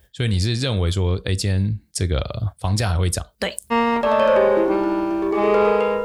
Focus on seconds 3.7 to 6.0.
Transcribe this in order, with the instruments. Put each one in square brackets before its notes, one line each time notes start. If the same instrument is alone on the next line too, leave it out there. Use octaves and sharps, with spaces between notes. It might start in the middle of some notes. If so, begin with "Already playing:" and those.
Already playing: [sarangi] A#3
[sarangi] A3 [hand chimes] D5
[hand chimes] D#5
C#5
C5
[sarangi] G#3 [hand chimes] G4
[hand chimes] E4
[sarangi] G3 [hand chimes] D#4
[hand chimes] E4
E4
G4
[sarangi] G#3 [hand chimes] G#4
[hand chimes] A4
B4
A#4
B4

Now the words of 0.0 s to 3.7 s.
所以你是认为说，哎，今天这个房价还会涨，对，